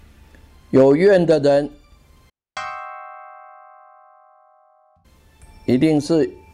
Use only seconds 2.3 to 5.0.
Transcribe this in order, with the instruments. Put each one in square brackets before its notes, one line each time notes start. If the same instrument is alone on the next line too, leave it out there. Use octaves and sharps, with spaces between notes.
[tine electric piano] D#5 F#5 G5 C6 C#6 E6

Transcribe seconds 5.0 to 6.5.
一定是